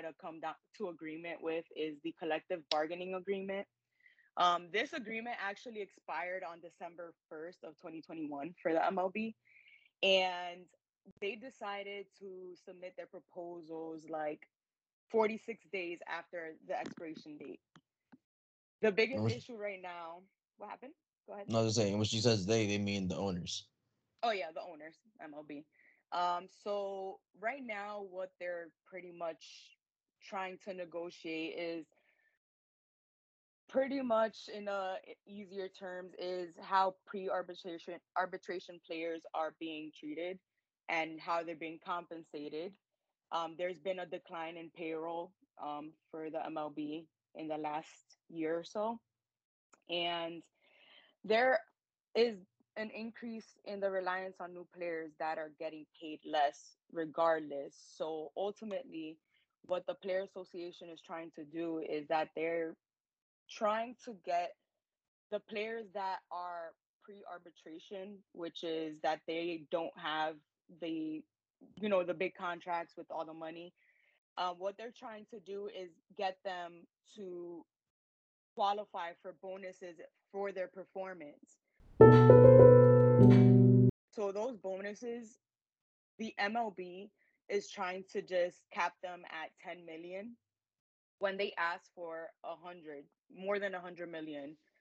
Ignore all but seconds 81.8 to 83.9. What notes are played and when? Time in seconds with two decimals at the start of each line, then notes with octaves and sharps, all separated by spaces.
82.00 B2 B3 A4
82.30 B4
82.44 C5
82.59 B4
83.19 B2 G3 B3